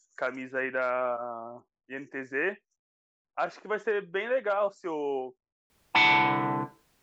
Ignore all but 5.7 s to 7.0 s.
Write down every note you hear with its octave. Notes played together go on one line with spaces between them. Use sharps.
C2 D3 E4 F#5 A5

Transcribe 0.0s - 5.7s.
camisa aí da INTZ. Acho que vai ser bem legal se o,